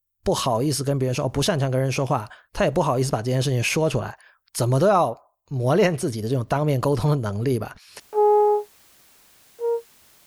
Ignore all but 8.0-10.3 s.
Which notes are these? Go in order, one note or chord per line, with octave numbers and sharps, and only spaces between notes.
G#4
A#4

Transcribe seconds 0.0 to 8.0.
不好意思跟别人说，不擅长跟人说话，他也不好意思把这件事情说出来，怎么都要磨练自己的这种当面沟通的能力吧。